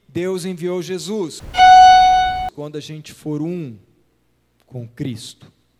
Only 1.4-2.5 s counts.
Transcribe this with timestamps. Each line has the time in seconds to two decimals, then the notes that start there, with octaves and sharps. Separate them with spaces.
1.55 F#5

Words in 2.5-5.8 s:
Quando a gente for um com Cristo.